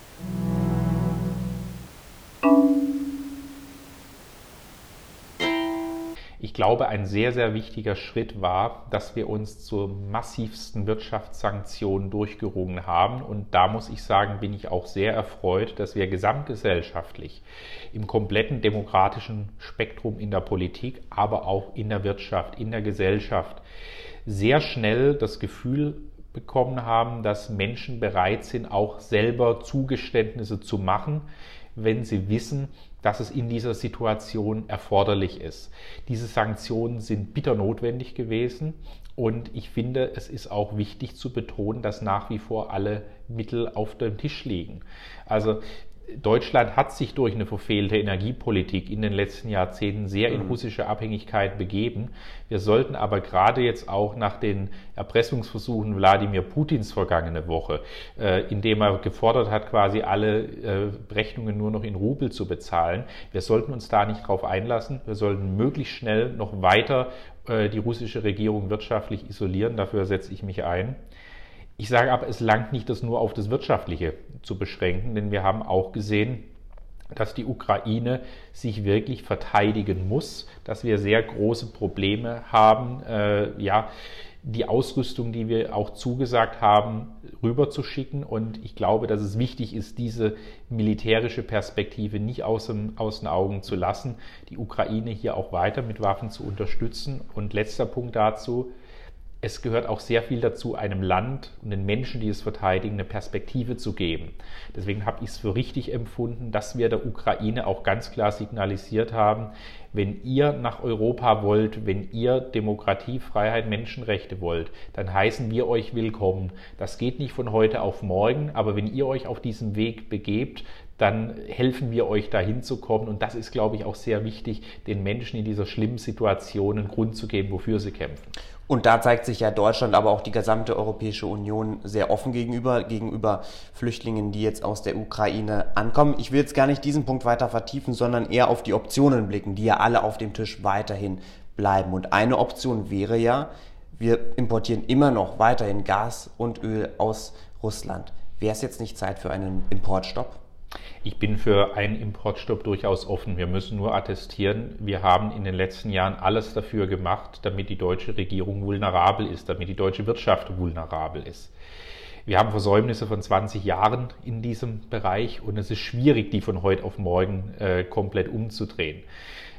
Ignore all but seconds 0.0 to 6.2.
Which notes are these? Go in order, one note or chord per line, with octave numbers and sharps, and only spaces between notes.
B1 E3 F#3
C#4 D4 B4 E5 G#5 B5
E4 G5 A#5 C6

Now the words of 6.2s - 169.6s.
Ich glaube, ein sehr, sehr wichtiger Schritt war, dass wir uns zur massivsten Wirtschaftssanktionen durchgerungen haben. Und da muss ich sagen, bin ich auch sehr erfreut, dass wir gesamtgesellschaftlich im kompletten demokratischen Spektrum in der Politik, aber auch in der Wirtschaft, in der Gesellschaft sehr schnell das Gefühl bekommen haben, dass Menschen bereit sind, auch selber Zugeständnisse zu machen, wenn sie wissen, dass es in dieser Situation erforderlich ist. Diese Sanktionen sind bitter notwendig gewesen und ich finde, es ist auch wichtig zu betonen, dass nach wie vor alle Mittel auf dem Tisch liegen. Also Deutschland hat sich durch eine verfehlte Energiepolitik in den letzten Jahrzehnten sehr in mhm. russische Abhängigkeit begeben. Wir sollten aber gerade jetzt auch nach den Erpressungsversuchen Wladimir Putins vergangene Woche, äh, indem er gefordert hat, quasi alle äh, Rechnungen nur noch in Rubel zu bezahlen, wir sollten uns da nicht drauf einlassen. Wir sollten möglichst schnell noch weiter äh, die russische Regierung wirtschaftlich isolieren. Dafür setze ich mich ein. Ich sage aber, es langt nicht, das nur auf das Wirtschaftliche zu beschränken, denn wir haben auch gesehen, dass die Ukraine sich wirklich verteidigen muss, dass wir sehr große Probleme haben, äh, ja, die Ausrüstung, die wir auch zugesagt haben, rüberzuschicken. Und ich glaube, dass es wichtig ist, diese militärische Perspektive nicht aus, dem, aus den Augen zu lassen, die Ukraine hier auch weiter mit Waffen zu unterstützen. Und letzter Punkt dazu, es gehört auch sehr viel dazu, einem Land und den Menschen, die es verteidigen, eine Perspektive zu geben. Deswegen habe ich es für richtig empfunden, dass wir der Ukraine auch ganz klar signalisiert haben, wenn ihr nach Europa wollt, wenn ihr Demokratie, Freiheit, Menschenrechte wollt, dann heißen wir euch willkommen. Das geht nicht von heute auf morgen, aber wenn ihr euch auf diesem Weg begebt, dann helfen wir euch dahin zu kommen. Und das ist, glaube ich, auch sehr wichtig, den Menschen in dieser schlimmen Situation einen Grund zu geben, wofür sie kämpfen. Und da zeigt sich ja Deutschland, aber auch die gesamte Europäische Union sehr offen gegenüber, gegenüber Flüchtlingen, die jetzt aus der Ukraine ankommen. Ich will jetzt gar nicht diesen Punkt weiter vertiefen, sondern eher auf die Optionen blicken, die ja alle auf dem Tisch weiterhin bleiben. Und eine Option wäre ja, wir importieren immer noch weiterhin Gas und Öl aus Russland. Wäre es jetzt nicht Zeit für einen Importstopp? Ich bin für einen Importstopp durchaus offen. Wir müssen nur attestieren, wir haben in den letzten Jahren alles dafür gemacht, damit die deutsche Regierung vulnerabel ist, damit die deutsche Wirtschaft vulnerabel ist. Wir haben Versäumnisse von 20 Jahren in diesem Bereich und es ist schwierig, die von heute auf morgen äh, komplett umzudrehen.